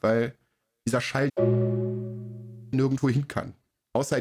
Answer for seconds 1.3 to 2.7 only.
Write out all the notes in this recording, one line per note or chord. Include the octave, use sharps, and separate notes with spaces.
A#2 G#3 F4 F#4 C#5 D#5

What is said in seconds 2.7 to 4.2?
nirgendwo hin kann. Außer